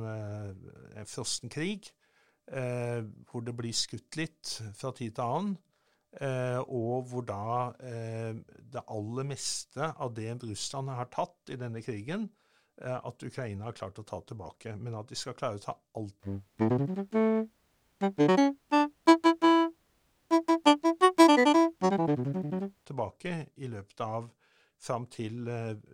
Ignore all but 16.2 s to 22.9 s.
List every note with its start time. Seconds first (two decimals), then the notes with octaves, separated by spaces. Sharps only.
16.26 G2
16.60 A2
16.70 B2
16.78 C#3
16.88 F#3
16.96 G3
17.14 A3
18.02 G3
18.19 D3
18.28 F#3
18.37 C#4
18.72 D4
19.07 E4
19.25 E4
19.43 E4
20.32 E4
20.49 E4
20.66 D4
20.84 E4
21.02 F#4
21.19 E4
21.28 D4
21.37 B3
21.45 D4
21.54 E4
21.83 F#3
21.91 G3
21.98 E3
22.08 D3
22.17 B2
22.25 C#3
22.34 F#3
22.43 D3
22.51 F#3
22.60 G3